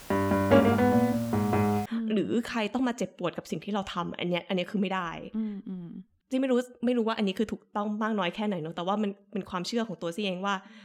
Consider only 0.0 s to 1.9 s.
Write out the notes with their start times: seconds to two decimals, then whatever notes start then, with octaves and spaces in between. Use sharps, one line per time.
0.10 G2
0.31 G2
0.51 G#2 A#3 C#4
0.65 A#3
0.72 G#2
0.78 B3
0.92 A#2
1.12 A#2
1.33 G#2
1.53 G#2